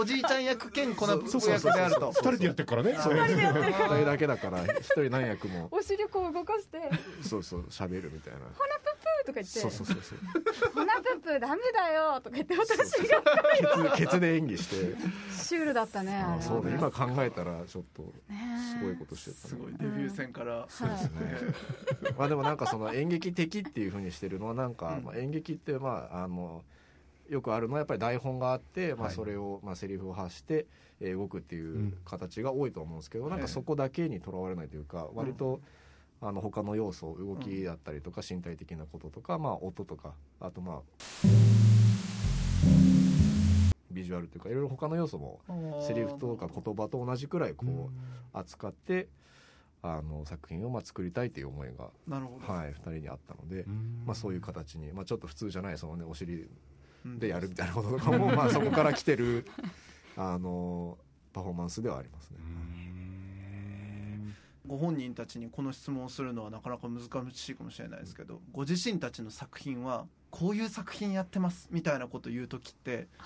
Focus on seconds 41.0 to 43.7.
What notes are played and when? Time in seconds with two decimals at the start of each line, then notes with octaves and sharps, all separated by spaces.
41.24 A2 F3 G3
42.24 F1
42.63 D3 D#3 F#3 C4
43.19 F2 G#3